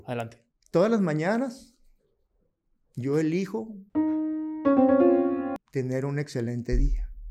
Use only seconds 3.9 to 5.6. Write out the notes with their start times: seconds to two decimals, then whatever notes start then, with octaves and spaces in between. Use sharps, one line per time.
3.95 D#4
4.65 C#4
4.77 C4
4.89 C#4
5.00 F4